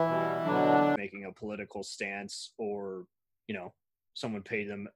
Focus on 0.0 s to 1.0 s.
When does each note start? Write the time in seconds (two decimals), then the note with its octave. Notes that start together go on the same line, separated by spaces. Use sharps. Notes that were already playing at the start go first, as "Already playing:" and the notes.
Already playing: E3 E4
0.08 B2 G3
0.45 B2 D3 F#3 D4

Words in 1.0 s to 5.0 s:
making a political stance or you know someone paid them